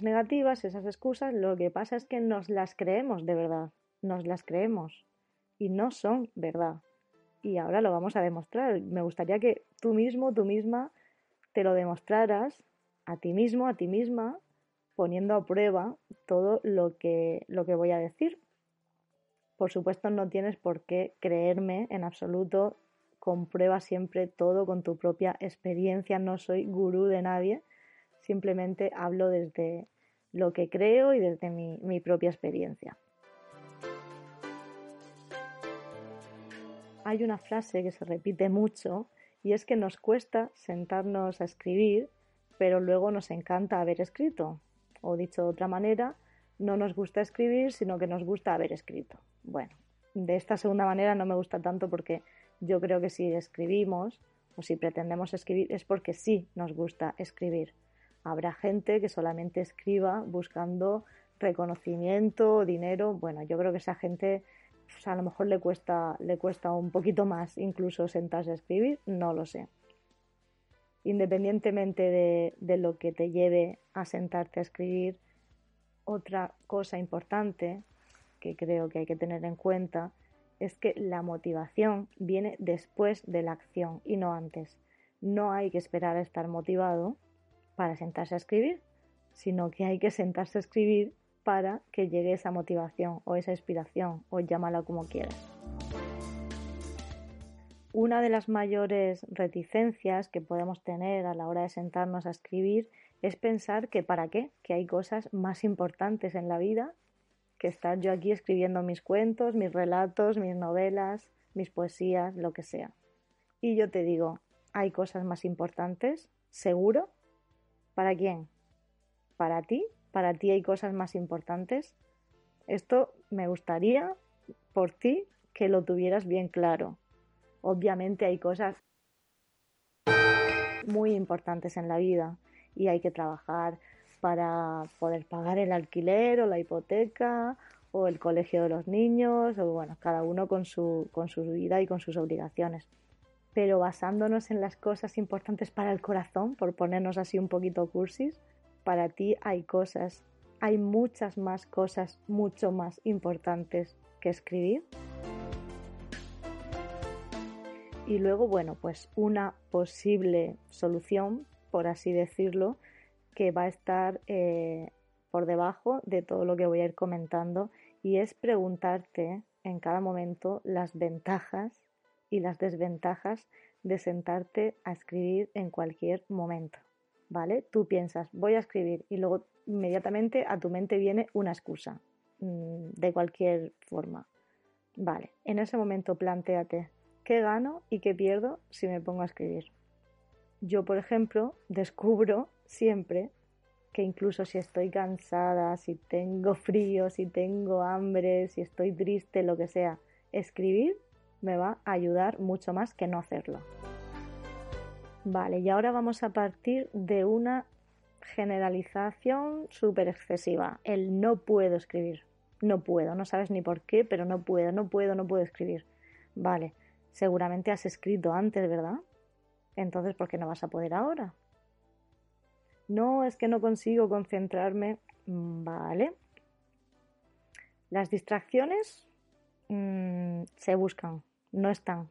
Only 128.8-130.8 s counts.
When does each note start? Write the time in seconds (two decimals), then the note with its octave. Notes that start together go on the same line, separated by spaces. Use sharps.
130.07 A1 A4 D#5 G5
130.47 C7 D#7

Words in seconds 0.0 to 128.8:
negativas, esas excusas, lo que pasa es que nos las creemos de verdad, nos las creemos y no son verdad. Y ahora lo vamos a demostrar. Me gustaría que tú mismo, tú misma, te lo demostraras a ti mismo, a ti misma, poniendo a prueba todo lo que, lo que voy a decir. Por supuesto, no tienes por qué creerme en absoluto. Comprueba siempre todo con tu propia experiencia. No soy gurú de nadie simplemente hablo desde lo que creo y desde mi, mi propia experiencia. Hay una frase que se repite mucho y es que nos cuesta sentarnos a escribir, pero luego nos encanta haber escrito. O dicho de otra manera, no nos gusta escribir, sino que nos gusta haber escrito. Bueno, de esta segunda manera no me gusta tanto porque yo creo que si escribimos o si pretendemos escribir es porque sí nos gusta escribir. Habrá gente que solamente escriba buscando reconocimiento, dinero. Bueno, yo creo que esa gente a lo mejor le cuesta, le cuesta un poquito más incluso sentarse a escribir, no lo sé. Independientemente de, de lo que te lleve a sentarte a escribir, otra cosa importante que creo que hay que tener en cuenta es que la motivación viene después de la acción y no antes. No hay que esperar a estar motivado para sentarse a escribir, sino que hay que sentarse a escribir para que llegue esa motivación o esa inspiración o llámala como quieras. Una de las mayores reticencias que podemos tener a la hora de sentarnos a escribir es pensar que para qué, que hay cosas más importantes en la vida que estar yo aquí escribiendo mis cuentos, mis relatos, mis novelas, mis poesías, lo que sea. Y yo te digo, ¿hay cosas más importantes? ¿Seguro? ¿Para quién? ¿Para ti? ¿Para ti hay cosas más importantes? Esto me gustaría por ti que lo tuvieras bien claro. Obviamente hay cosas